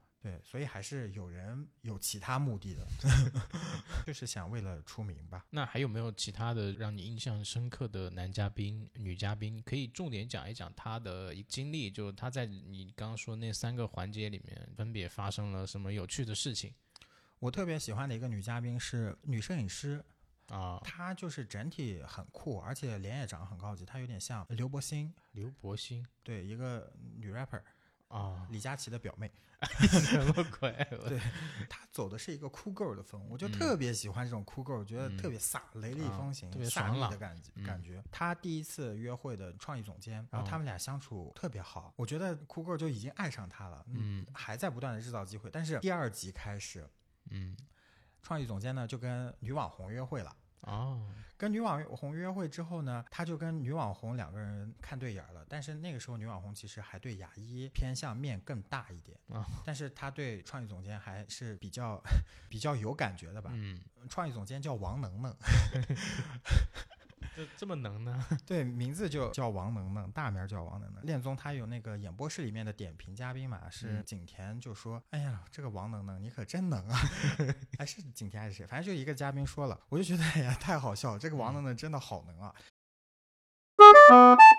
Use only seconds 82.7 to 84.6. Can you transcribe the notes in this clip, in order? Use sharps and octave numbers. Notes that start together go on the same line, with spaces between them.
G#4
D5
B3
A5